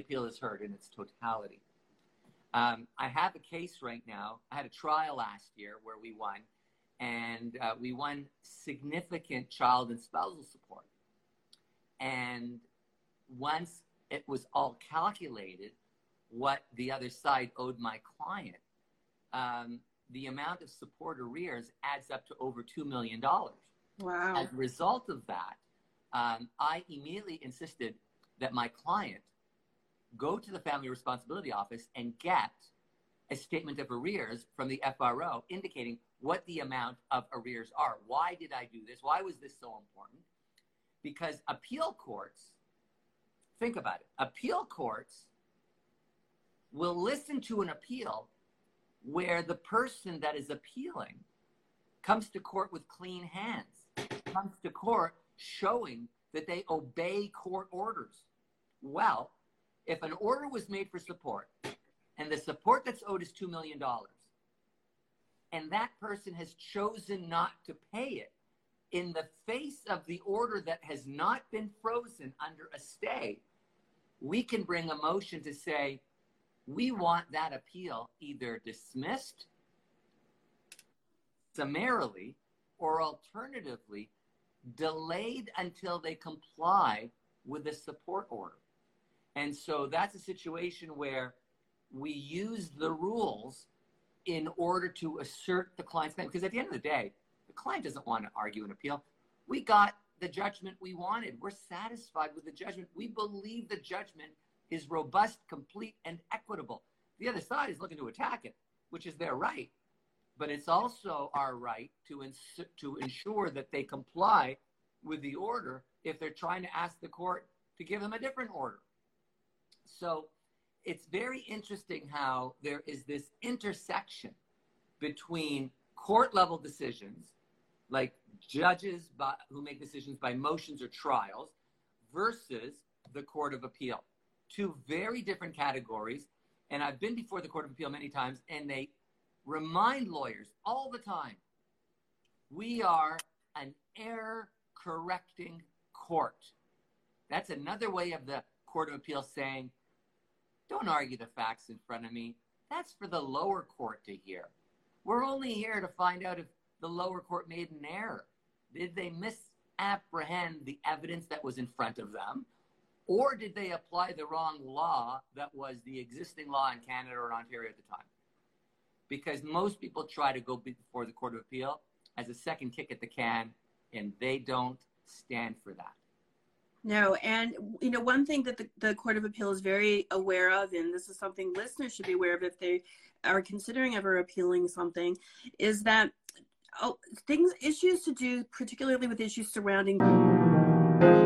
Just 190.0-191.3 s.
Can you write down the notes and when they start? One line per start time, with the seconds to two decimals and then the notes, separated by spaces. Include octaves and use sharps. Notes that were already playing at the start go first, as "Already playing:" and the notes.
Already playing: B2 F#3 G3 A#3 D#4
190.09 F3
190.28 F3
190.41 E3
190.52 D#3
190.66 E3
191.00 D#3 F3 G#3 C4 F4